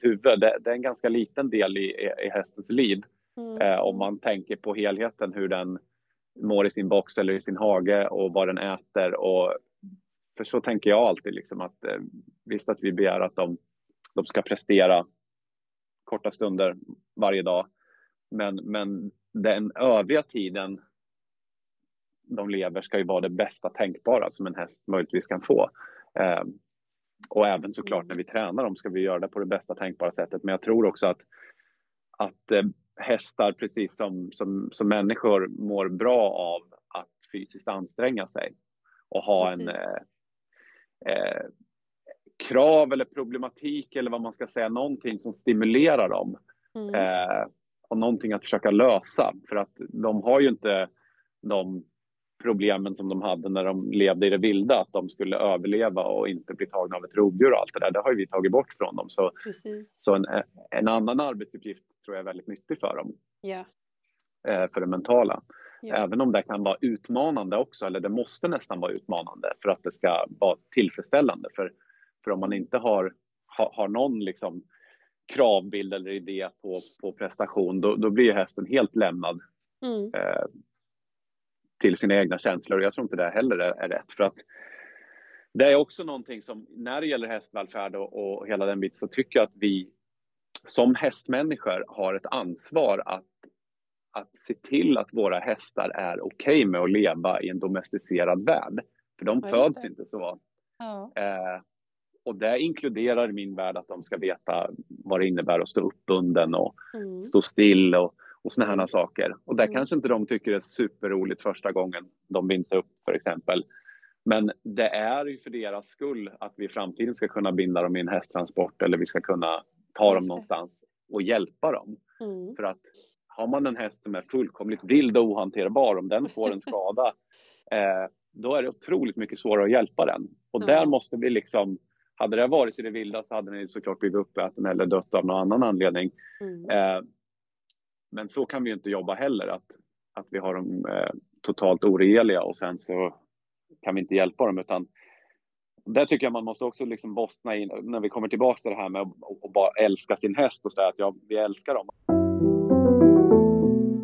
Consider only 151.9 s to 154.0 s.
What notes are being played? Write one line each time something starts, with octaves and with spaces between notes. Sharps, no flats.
F#2 E4 E5
E3 G3
F#2 C4 C5
B3 B4
E3 G3 E4
F#4
E2 A3 A4
B2 A3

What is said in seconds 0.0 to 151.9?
huvud. Det, det är en ganska liten del i, i hästens liv. Mm. Eh, om man tänker på helheten, hur den mår i sin box eller i sin hage och vad den äter. Och, för så tänker jag alltid, liksom, att eh, visst att vi begär att de, de ska prestera korta stunder varje dag. Men, men den övriga tiden de lever ska ju vara det bästa tänkbara som en häst möjligtvis kan få. Eh, och även såklart när vi tränar dem ska vi göra det på det bästa tänkbara sättet. Men jag tror också att, att eh, hästar, precis som, som, som människor, mår bra av att fysiskt anstränga sig och ha precis. en eh, eh, krav eller problematik eller vad man ska säga, någonting som stimulerar dem. Mm. Och någonting att försöka lösa för att de har ju inte de problemen som de hade när de levde i det vilda, att de skulle överleva och inte bli tagna av ett rovdjur och allt det där. Det har vi tagit bort från dem. Så, så en, en annan arbetsuppgift tror jag är väldigt nyttig för dem. Yeah. För det mentala. Yeah. Även om det kan vara utmanande också, eller det måste nästan vara utmanande för att det ska vara tillfredsställande. För, för om man inte har, har, har någon liksom kravbild eller idé på, på prestation, då, då blir hästen helt lämnad mm. eh, till sina egna känslor. Jag tror inte det heller är, är, rätt. För att det är också någonting som, när det gäller hästvälfärd och, och hela den biten, så tycker jag att vi som hästmänniskor har ett ansvar att, att se till att våra hästar är okej okay med att leva i en domesticerad värld. För de ja, föds inte så. Ja. Eh, och det inkluderar i min värld att de ska veta vad det innebär att stå uppbunden och mm. stå still och, och såna här saker. Och det mm. kanske inte de tycker är superroligt första gången de binds upp för exempel. Men det är ju för deras skull att vi i framtiden ska kunna binda dem i en hästtransport eller vi ska kunna ta dem någonstans och hjälpa dem. Mm. För att har man en häst som är fullkomligt vild och ohanterbar, om den får en skada, eh, då är det otroligt mycket svårare att hjälpa den. Och mm. där måste vi liksom, hade det varit i det vilda så hade den såklart blivit uppäten eller dött av någon annan anledning. Mm. Eh, men så kan vi inte jobba heller, att, att vi har dem eh, totalt oregeliga och sen så kan vi inte hjälpa dem utan där tycker jag man måste också liksom bottna in när vi kommer tillbaka till det här med att, att bara älska sin häst och säga att ja, vi älskar dem